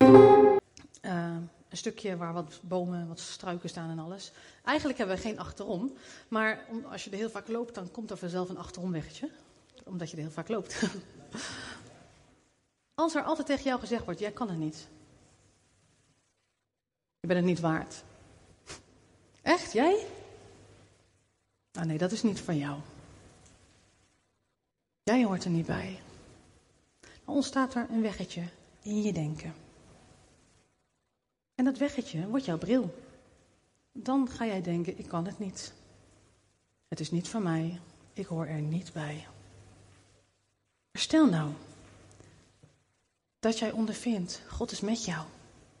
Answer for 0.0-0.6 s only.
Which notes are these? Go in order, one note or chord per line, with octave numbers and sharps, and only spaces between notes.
C4
G4
G#4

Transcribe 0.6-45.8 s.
uh, een stukje waar wat bomen, wat struiken staan en alles. Eigenlijk hebben we geen achterom. Maar als je er heel vaak loopt, dan komt er vanzelf een achteromweggetje. Omdat je er heel vaak loopt. Als er altijd tegen jou gezegd wordt, jij kan het niet. Je bent het niet waard. Echt, jij? Ah nee, dat is niet van jou. Jij hoort er niet bij. Dan ontstaat er een weggetje. in je denken. En dat weggetje wordt jouw bril. Dan ga jij denken, ik kan het niet. Het is niet van mij, ik hoor er niet bij. Maar stel nou dat jij ondervindt, God is met jou.